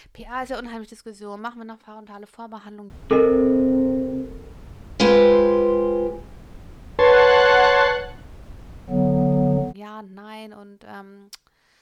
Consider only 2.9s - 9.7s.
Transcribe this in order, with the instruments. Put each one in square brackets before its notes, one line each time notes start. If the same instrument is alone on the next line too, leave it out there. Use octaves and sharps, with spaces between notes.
[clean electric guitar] C3 [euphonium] C4 [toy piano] A4 A#4 D#5
[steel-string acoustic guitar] G#3 F4 G4 B4 C5
[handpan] B4 [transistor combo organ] C#5 A5 C6 [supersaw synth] F#5 F#6
[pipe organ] D3 F#3 B3